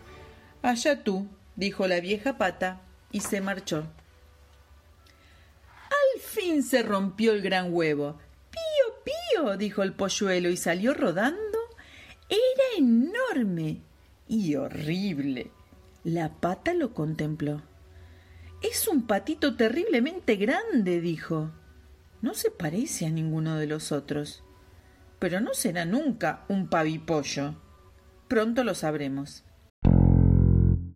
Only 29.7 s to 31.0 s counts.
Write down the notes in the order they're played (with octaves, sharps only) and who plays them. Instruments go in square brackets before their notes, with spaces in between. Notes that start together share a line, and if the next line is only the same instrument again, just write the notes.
[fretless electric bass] F1